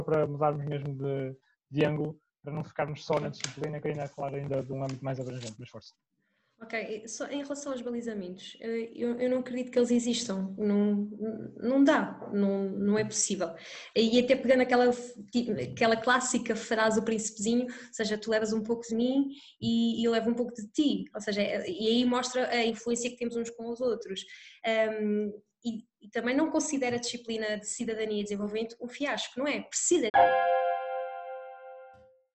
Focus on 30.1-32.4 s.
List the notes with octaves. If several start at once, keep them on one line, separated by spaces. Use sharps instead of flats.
C5 F5 G5 G#6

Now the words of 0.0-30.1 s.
para mudarmos mesmo de, de ângulo, para não ficarmos só na disciplina, que ainda é falar ainda de um âmbito mais abrangente, mas força. Ok, só em relação aos balizamentos, eh, eu, eu, não acredito que eles existam, não, não dá, não, não é possível. E até pegando aquela, aquela clássica frase do príncipezinho, ou seja, tu levas um pouco de mim e, eu levo um pouco de ti, ou seja, e aí mostra a influência que temos uns com os outros. Um, e, e, também não considera a disciplina de cidadania e desenvolvimento um fiasco, não é? Precisa